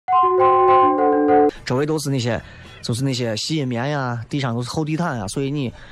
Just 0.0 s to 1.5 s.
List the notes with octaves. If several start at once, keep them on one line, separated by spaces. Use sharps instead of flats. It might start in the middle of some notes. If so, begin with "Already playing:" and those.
F#5 C6
F#4
C5 G5 C6
F#4
C5 G5 C6
D4
A4 C5 F#5
D4
A4 C5 F#5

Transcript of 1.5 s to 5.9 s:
周围都是那些，就是那些吸音棉呀，地上都是厚地毯啊，所以你